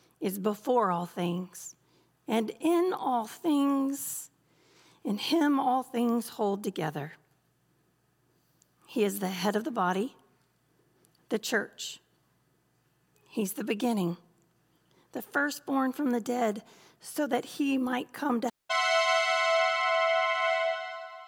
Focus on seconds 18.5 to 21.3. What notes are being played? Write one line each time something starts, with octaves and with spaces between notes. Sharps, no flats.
E5 F#5 C6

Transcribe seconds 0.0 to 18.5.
is before all things, and in all things, in him all things hold together. He is the head of the body, the church. He's the beginning, the firstborn from the dead so that he might come to